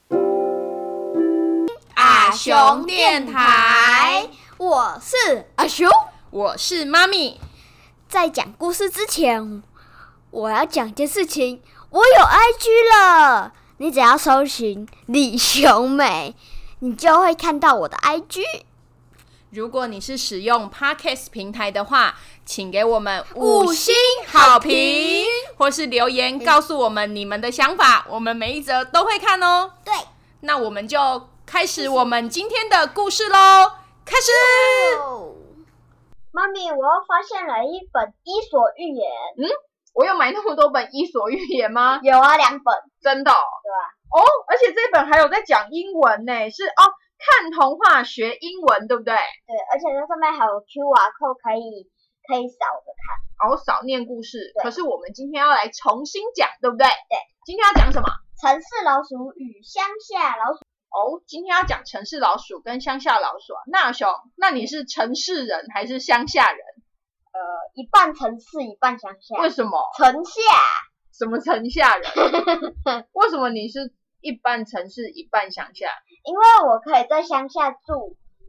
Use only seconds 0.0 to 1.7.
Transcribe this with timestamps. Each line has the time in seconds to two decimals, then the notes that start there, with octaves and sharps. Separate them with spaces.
0.11 G3 C4 F4 C5
1.14 E4 G4 D5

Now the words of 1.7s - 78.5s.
阿熊电台，我是阿熊，我是妈咪。在讲故事之前，我要讲件事情。我有 IG 了，你只要搜寻李雄美，你就会看到我的 IG。如果你是使用 Podcast 平台的话，请给我们五星 好评，或是留言告诉我们你们的想法，我们每一则都会看哦。对，那我们就开始我们今天的故事喽。开始。妈咪，我又发现了一本《伊索寓言》。嗯，我有买那么多本《伊索寓言》吗？有啊，两本。真的？对啊。哦，而且这本还有在讲英文呢，是哦，看童话学英文，对不对？对，而且它上面还有 QR code 可以 可以扫着看，哦，扫念故事。可是我们今天要来重新讲，对不对？对。今天要讲什么？城市老鼠与乡下老鼠。哦，今天要讲城市老鼠跟乡下老鼠啊。那熊，那你是城市人还是乡下人？呃，一半城市，一半乡下。为什么？城下？什么城下人？为什么你是一半城市，一半乡下？因为我可以在乡下住，